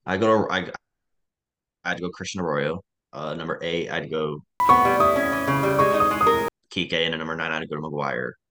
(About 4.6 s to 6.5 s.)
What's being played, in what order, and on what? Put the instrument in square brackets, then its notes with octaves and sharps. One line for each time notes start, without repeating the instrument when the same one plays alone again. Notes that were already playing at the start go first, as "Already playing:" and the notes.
Already playing: [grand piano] B5
[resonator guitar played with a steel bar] B3 [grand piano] C#6
[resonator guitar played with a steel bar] G3
[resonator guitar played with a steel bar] E4 [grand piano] D#6
[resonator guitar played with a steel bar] C#4
E3
C#3
G3
[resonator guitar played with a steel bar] G#3 [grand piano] C#6
[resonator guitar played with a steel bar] D#4
[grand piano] D#6
[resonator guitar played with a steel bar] G#3
[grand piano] D#6
[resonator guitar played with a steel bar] A#4